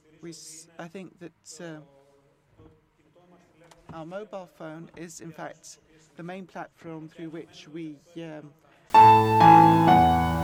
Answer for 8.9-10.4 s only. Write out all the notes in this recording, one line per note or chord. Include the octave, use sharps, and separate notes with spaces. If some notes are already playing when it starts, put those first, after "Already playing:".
A2 A5
E3 G#5
E2 F#5